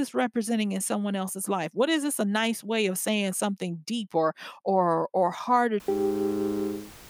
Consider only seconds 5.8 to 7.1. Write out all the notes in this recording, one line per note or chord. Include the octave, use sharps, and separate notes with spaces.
G#2 G4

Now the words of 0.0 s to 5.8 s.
this representing in someone else's life? What is this a nice way of saying something deep or or or harder